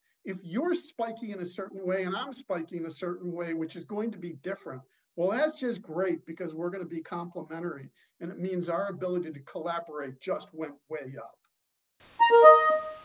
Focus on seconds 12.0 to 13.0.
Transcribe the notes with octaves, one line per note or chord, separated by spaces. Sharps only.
A#5
A#4
D#5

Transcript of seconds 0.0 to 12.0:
if you're spiking in a certain way and I'm spiking in a certain way, which is going to be different, well, that's just great because we're going to be complementary. And it means our ability to collaborate just went way up.